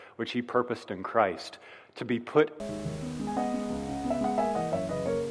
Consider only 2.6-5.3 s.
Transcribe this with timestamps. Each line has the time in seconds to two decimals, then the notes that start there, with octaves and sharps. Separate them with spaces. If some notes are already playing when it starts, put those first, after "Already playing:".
Already playing: G#3 C#5 E5
2.68 D#2
2.85 D#3
3.02 B3
3.19 G#3
3.27 G#5
3.36 B3 D#5 F#5
3.54 G#3
3.70 C#2
3.88 C#3
4.04 B3
4.10 E5
4.21 G#3 F#5
4.38 A#3 E5 G#5
4.55 E3 D#5 F#5
4.72 F#2 C#5 E5
4.89 C#3 B4 D#5
5.06 A#3 A#4 C#5